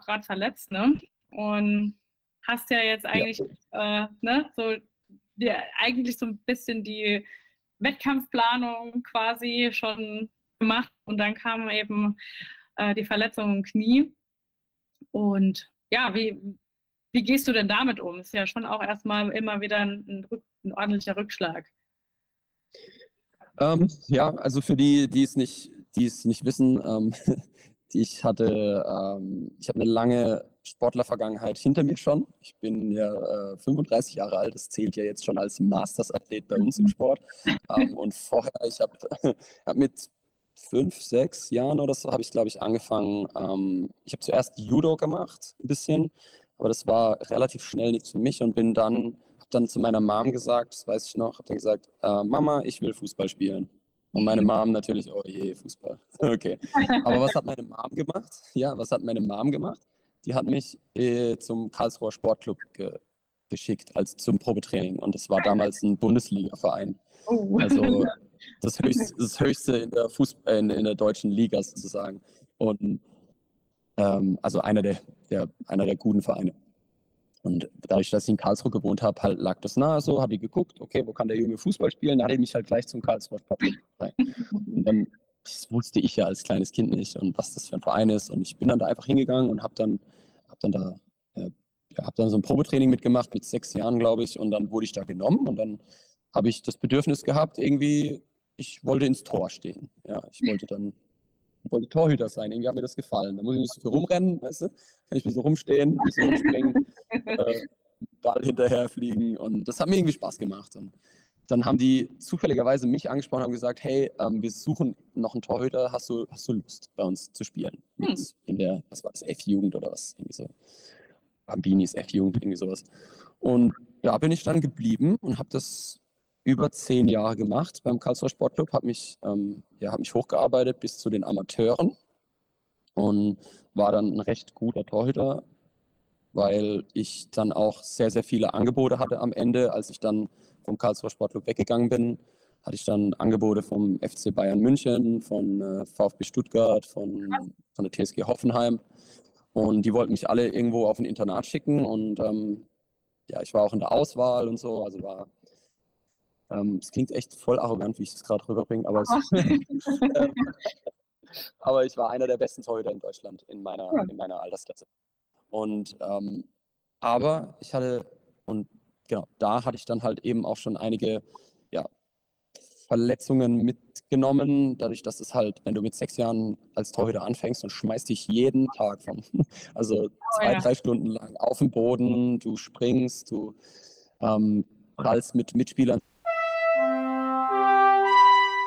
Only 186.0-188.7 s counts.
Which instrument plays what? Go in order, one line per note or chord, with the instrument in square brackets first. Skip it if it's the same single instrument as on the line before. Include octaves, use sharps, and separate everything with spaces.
[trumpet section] E5
C4
G4
B5